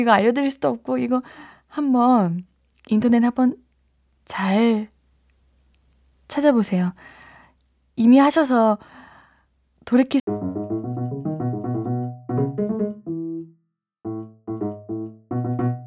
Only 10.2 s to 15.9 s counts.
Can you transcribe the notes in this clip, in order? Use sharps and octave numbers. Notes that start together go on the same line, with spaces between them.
G#2
F#2
G#2
A2
B2
B2
C#3
D#3
B2
G#2
B2
A2
B2
B2
C#3
G#3
A3
G#3
E3
A2
A2
G#2
A2
B2
B2
B2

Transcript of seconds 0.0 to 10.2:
이거 알려드릴 수도 없고, 이거 한번 인터넷 한번 잘 찾아보세요. 이미 하셔서 돌이킬